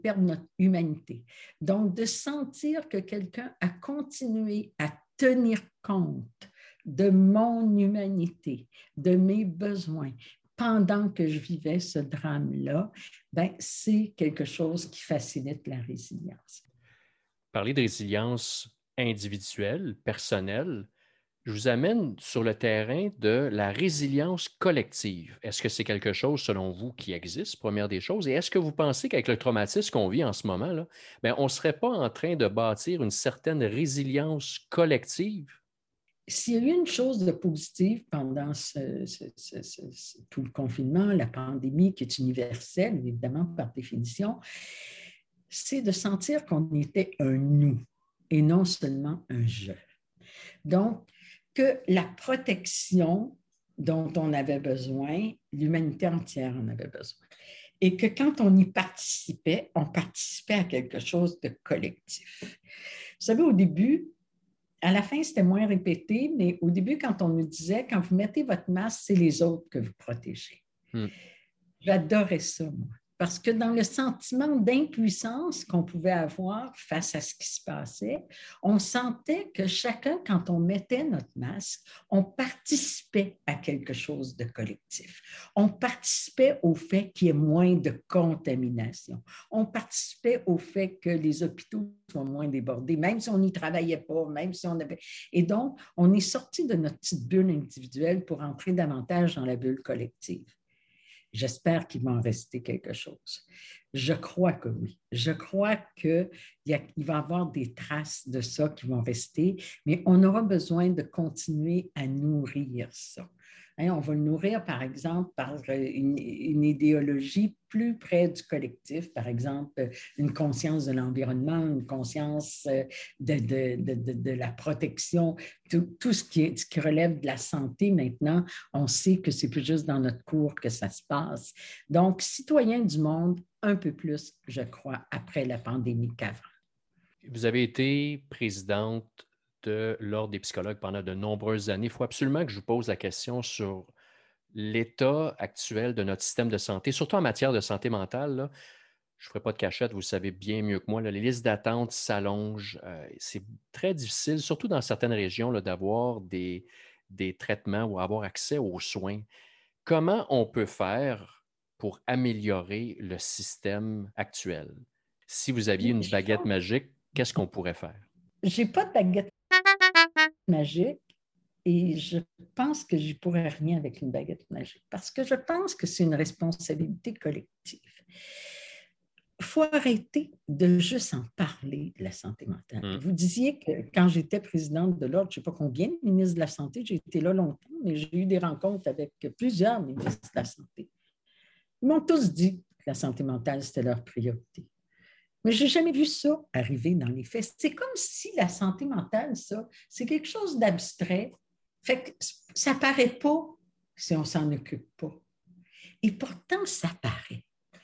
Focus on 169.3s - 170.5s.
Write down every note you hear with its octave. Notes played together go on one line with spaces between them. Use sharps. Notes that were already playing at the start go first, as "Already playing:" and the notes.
F#4
G4
F#4
E4
D#4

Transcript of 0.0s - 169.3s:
de perdre notre humanité. Donc, de sentir que quelqu'un a continué à tenir compte de mon humanité, de mes besoins, pendant que je vivais ce drame-là, ben, c'est quelque chose qui facilite la résilience. Parler de résilience individuelle, personnelle, je vous amène sur le terrain de la résilience collective. Est-ce que c'est quelque chose, selon vous, qui existe, première des choses? Et est-ce que vous pensez qu'avec le traumatisme qu'on vit en ce moment, là, ben, on ne serait pas en train de bâtir une certaine résilience collective? S'il y a eu une chose de positive pendant tout le confinement, la pandémie qui est universelle, évidemment, par définition, c'est de sentir qu'on était un nous et non seulement un je. Donc, que la protection dont on avait besoin, l'humanité entière en avait besoin. Et que quand on y participait, on participait à quelque chose de collectif. Vous savez, au début, à la fin, c'était moins répété, mais au début, quand on nous disait, quand vous mettez votre masque, c'est les autres que vous protégez. Hmm. J'adorais ça, moi. Parce que dans le sentiment d'impuissance qu'on pouvait avoir face à ce qui se passait, on sentait que chacun, quand on mettait notre masque, on participait à quelque chose de collectif. On participait au fait qu'il y ait moins de contamination. On participait au fait que les hôpitaux soient moins débordés, même si on n'y travaillait pas, même si on avait... Et donc, on est sorti de notre petite bulle individuelle pour entrer davantage dans la bulle collective. J'espère qu'il va en quelque chose. Je crois que oui. Je crois qu'il va y avoir des traces de ça qui vont rester, mais on aura besoin de continuer à nourrir ça. Hein, on va le nourrir, par exemple, par une, idéologie plus près du collectif, par exemple, une conscience de l'environnement, une conscience euh, de, la protection, tout, ce, qui est, ce qui relève de la santé maintenant, on sait que c'est plus juste dans notre cours que ça se passe. Donc, citoyens du monde, un peu plus, je crois, après la pandémie qu'avant. Vous avez été présidente de l'Ordre des psychologues pendant de nombreuses années. Il faut absolument que je vous pose la question sur l'état actuel de notre système de santé, surtout en matière de santé mentale. Je ne ferai pas de cachette, vous le savez bien mieux que moi. les listes d'attente s'allongent. Euh, c'est très difficile, surtout dans certaines régions, d'avoir des, des traitements ou avoir accès aux soins. Comment on peut faire pour améliorer le système actuel? Si vous aviez une baguette magique, qu'est-ce qu'on pourrait faire? J'ai pas de baguette